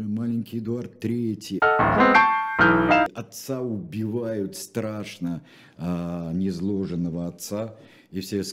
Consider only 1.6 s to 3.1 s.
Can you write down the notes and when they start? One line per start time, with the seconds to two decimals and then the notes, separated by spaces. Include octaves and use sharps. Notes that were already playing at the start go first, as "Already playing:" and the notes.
1.62 A4 D#5 F#5 F6
1.79 D1 A1
1.96 G#3 B3 C4
2.14 A5 C#6 G6 C7 D7
2.59 B1 E3 F6 G6
2.89 D#4 E4 F5 E7